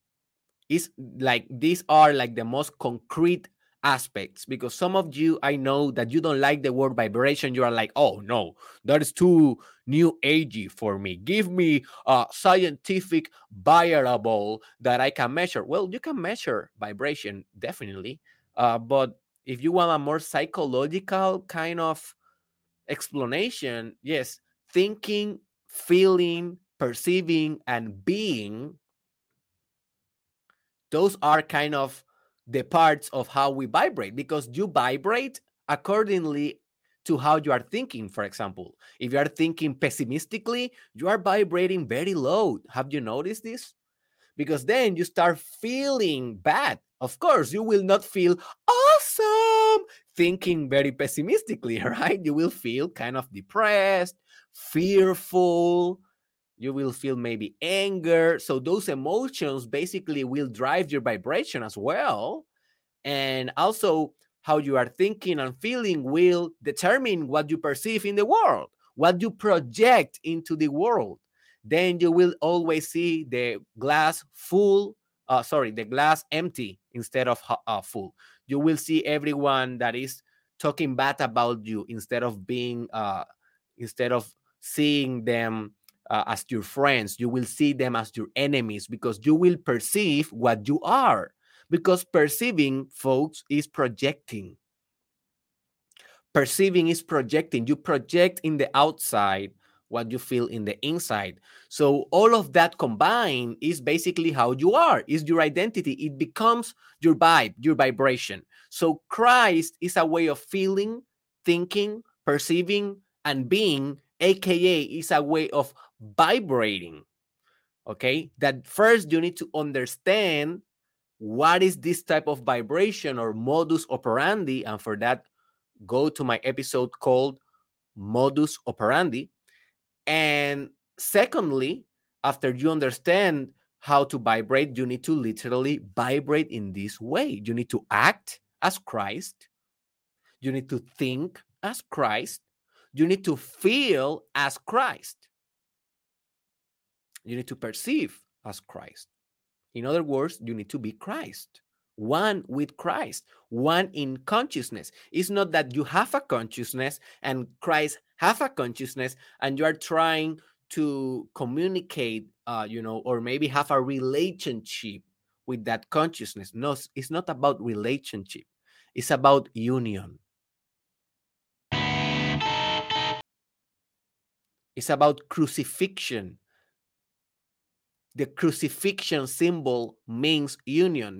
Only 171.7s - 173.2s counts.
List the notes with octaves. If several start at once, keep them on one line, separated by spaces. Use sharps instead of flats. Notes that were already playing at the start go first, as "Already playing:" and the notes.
D2 B3
D#4 A4
D#4 A4